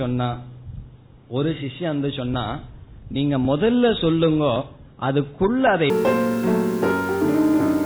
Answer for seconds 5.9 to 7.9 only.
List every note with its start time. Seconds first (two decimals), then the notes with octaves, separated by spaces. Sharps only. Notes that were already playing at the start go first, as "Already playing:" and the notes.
Already playing: A#2 F#3 A3 A4 A#4
6.05 A#2 C5
6.43 F#3 A3
6.82 F#2 A#4
7.09 G4
7.21 D3 A3
7.28 D4
7.34 D#4
7.54 D4
7.60 F#2 D#4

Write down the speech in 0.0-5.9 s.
சொன்னா ஒரு சிஷ்யம் வந்து சொன்னா நீங்க முதல்ல சொல்லுங்க அதுக்குள்ள அதை